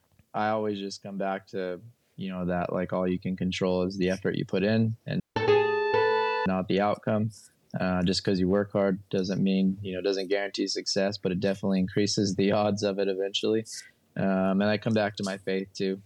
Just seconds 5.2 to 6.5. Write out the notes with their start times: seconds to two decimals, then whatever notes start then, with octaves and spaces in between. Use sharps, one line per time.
5.36 A4
5.47 G#4 A5
5.93 A4 B4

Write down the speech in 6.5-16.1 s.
not the outcome. Uh, just because you work hard doesn't mean you know doesn't guarantee success, but it definitely increases the odds of it eventually. Um, and I come back to my faith too.